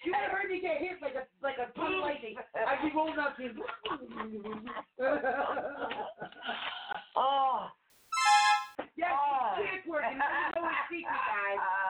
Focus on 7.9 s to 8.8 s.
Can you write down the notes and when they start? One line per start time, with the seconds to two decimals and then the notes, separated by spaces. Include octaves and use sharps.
8.12 E6
8.16 C6
8.21 A6
8.25 G#5